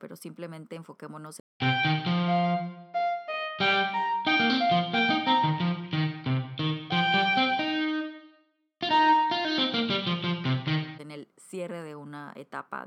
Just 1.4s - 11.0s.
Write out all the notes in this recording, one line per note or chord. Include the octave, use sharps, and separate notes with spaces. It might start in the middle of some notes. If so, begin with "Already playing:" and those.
C3 G5
D#3
F3
F5
F5
D#5
G3 G5
A#5
D#4 G5
A#3
C4
F5
F3
A#3 G5
D#4
C4 A#5
D#3
F3
D#3
C3
D#3
F3 G5
G3
C4
D#4
F4
D#4 A#5
F4
D#4
C4
A#3
G3
F3
F3
C3
D#3